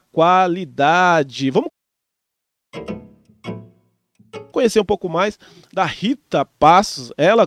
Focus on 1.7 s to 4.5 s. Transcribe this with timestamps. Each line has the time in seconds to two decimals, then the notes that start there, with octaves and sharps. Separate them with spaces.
2.73 D#2 D3 A#3 E4 C#5 C6
2.88 C#2 G#2 F3 A3 B3
3.44 B1 A2 F3 E4 F4 C#6
4.34 C#4 G#4 A4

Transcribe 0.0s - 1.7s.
qualidade. Vamos